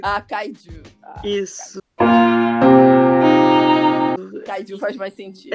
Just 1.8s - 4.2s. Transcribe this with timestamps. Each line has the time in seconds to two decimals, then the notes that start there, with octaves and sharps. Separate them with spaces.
2.00 A#2 A#3 F4
2.61 C3 C4
3.22 D#4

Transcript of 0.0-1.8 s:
Ah, Kaiju. Ah, Isso.